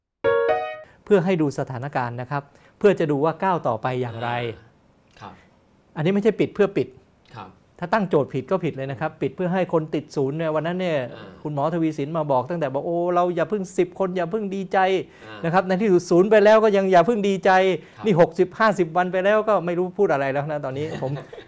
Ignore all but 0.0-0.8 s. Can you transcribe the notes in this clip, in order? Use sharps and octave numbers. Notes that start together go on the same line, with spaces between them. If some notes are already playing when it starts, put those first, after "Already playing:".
A#4 C#5
D#5 F#5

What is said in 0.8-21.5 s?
เพื่อให้ดูสถานการณ์นะครับเพื่อจะดูว่าก้าวต่อไปอย่างไรครับอันนี้ไม่ใช่ปิดเพื่อปิดครับ ถ้าตั้งโจทย์ผิดก็ผิดเลยนะครับ ปิดเพื่อให้คนติดศูนย์เนี่ยวันนั้นเนี่ยอ่าคุณหมอทวีสินมาบอกตั้งแต่บอกโอ้เราอย่าเพิ่ง 10 คนอย่าเพิ่งดีใจ อ่านะครับในที่สุดศูนย์ไปแล้วก็ยังอย่าเพิ่งดีใจ ครับนี่ 60 50 วันไปแล้วก็ไม่รู้พูดอะไรแล้วนะตอนนี้ผม